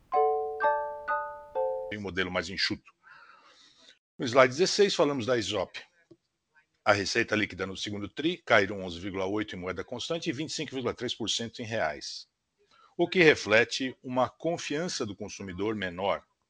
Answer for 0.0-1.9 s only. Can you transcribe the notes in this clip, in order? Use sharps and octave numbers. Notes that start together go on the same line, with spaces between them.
A4 D5 F#5 C6
D5 A5 D6 G6
D5 A5 D#6 F#6
A4 C5 F#5 A5